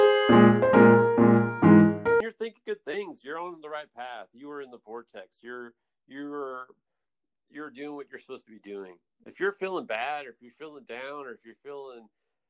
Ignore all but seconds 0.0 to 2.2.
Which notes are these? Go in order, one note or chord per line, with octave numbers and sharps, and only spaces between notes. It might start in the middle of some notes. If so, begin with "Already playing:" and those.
Already playing: G#4 C5
A#2 G#3
C5
A#2 G#3 A#4
A#2 G#3
G#2 E3 G#3
A#4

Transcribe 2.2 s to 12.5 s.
you're thinking good things. You're on the right path. You are in the vortex. You're you're you're doing what you're supposed to be doing. If you're feeling bad, or if you're feeling down, or if you're feeling